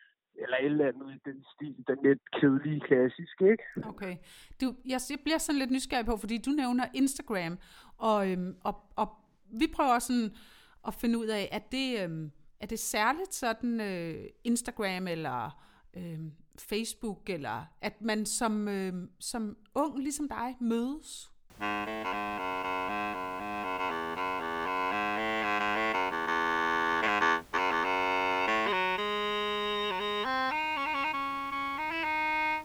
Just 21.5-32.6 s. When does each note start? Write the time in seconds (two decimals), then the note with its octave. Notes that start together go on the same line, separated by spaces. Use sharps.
21.61 G#2
21.86 A2
22.04 F#2
22.13 G#2
22.38 F#2
22.64 F#2
22.89 G#2
23.14 F#2
23.40 G#2
23.64 F#2
23.78 F#2
23.90 E2
24.16 F#2
24.40 E2
24.66 F#2
24.92 G#2
25.17 A2
25.43 G#2
25.60 G#2
25.76 A2
25.94 F#2
26.11 E2
26.27 E2
27.02 A2
27.07 G#2
27.21 E2
27.54 E2
27.58 F#2
27.71 E2
27.84 F#2
28.47 A2
28.67 G#3
28.73 F#3
28.98 G#3
29.91 F#3
30.00 G#3
30.25 C4
30.51 D#4
30.77 C#4
30.86 D#4
30.94 C#4
31.04 D#4
31.14 C#4
31.52 C#4
31.78 D#4
31.91 E4
32.04 D#4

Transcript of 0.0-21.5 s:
eller et eller andet i den stil, den lidt kedelige klassisk, ikke? Okay. Du, jeg, jeg bliver sådan lidt nysgerrig på, fordi du nævner Instagram, og, øhm, og, og vi prøver sådan at finde ud af, at det, øhm, er det særligt sådan øh, Instagram eller øh, Facebook, eller at man som, øh, som ung, ligesom dig, mødes